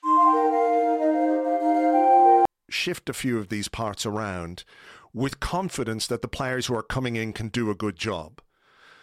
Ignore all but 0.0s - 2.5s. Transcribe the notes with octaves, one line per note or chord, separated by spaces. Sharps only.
D#4 C6
D#4 F5
G5
A#4
A#4 F5
D#4
D#4
D#4 D#5
C5 F5
G4
D#4 F5
D#4 F5
C5 F5
F4 G5
F4
A#4